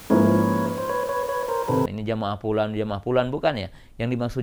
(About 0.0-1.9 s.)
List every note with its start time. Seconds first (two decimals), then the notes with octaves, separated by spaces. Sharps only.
0.10 G#2 F3 A#3 C#4 E4 B4 C#5
0.78 C5
0.89 B4 C#5
1.09 B4 C#5
1.29 B4 C#5
1.48 A#4 C5
1.68 C3 D#3 A4 B4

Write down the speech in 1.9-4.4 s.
ini jamaah pulan, jamaah pulan bukan ya. Yang dimaksud